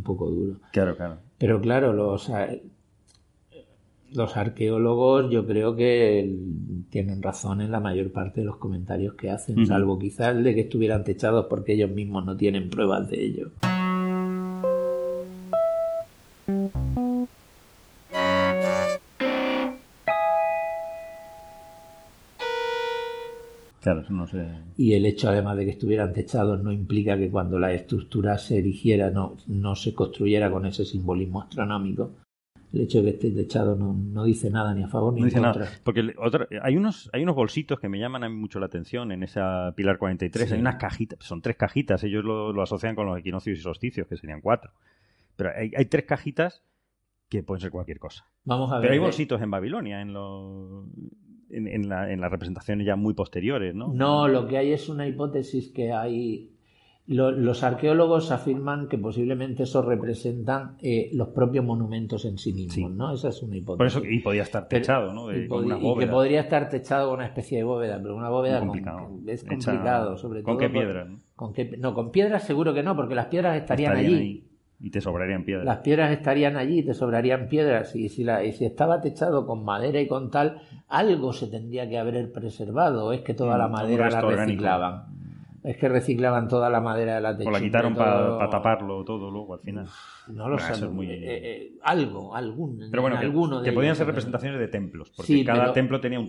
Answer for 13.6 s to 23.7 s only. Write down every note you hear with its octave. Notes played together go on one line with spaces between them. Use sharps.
F#3
C5
E5
G3
C2
B3
F#2 F#3 C#4 C#5 D#5 B5
F#2 D5
C4 D4
E5 G#5 D#6
A#4 B4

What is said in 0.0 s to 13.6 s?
poco duro. Claro, claro. Pero claro, los, los arqueólogos yo creo que tienen razón en la mayor parte de los comentarios que hacen, salvo quizás el de que estuvieran techados porque ellos mismos no tienen pruebas de ello.